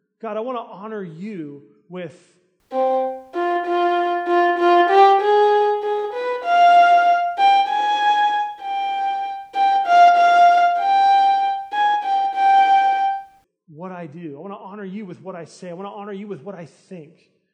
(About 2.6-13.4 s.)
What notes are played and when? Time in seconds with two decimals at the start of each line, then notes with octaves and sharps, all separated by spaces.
2.72 C4
3.34 F4
3.66 F4
4.28 F4
4.58 F4
4.90 G4
5.21 G#4
5.83 G#4
6.14 B4
6.45 F5
7.38 G5
7.69 G#5
8.62 G5
9.55 G5
9.86 F5
10.17 F5
10.80 G5
11.73 G#5
12.04 G5
12.34 G5